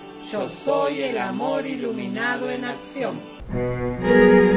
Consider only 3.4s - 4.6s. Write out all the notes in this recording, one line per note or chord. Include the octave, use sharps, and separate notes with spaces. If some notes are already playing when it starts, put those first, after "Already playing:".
B2
F#3 G3 B3 G#4 A#4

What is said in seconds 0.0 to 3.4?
Yo soy el amor iluminado en acción